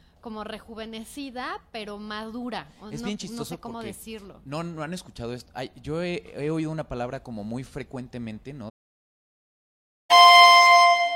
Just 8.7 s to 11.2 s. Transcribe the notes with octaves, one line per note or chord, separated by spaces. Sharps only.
F5 C6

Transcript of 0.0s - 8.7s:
como rejuvenecida, pero madura. Es no, bien chistoso No sé cómo decirlo. No, no han escuchado esto. Ay, yo he, he oído una palabra como muy frecuentemente, ¿no?